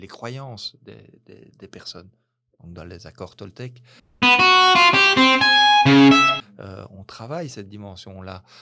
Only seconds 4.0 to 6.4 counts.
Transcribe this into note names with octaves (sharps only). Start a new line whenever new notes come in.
B3
F#4
F4
G4
C4
G#5
C#3
E5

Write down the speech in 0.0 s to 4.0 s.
les croyances des, des, personnes. Donc dans les accords Toltec,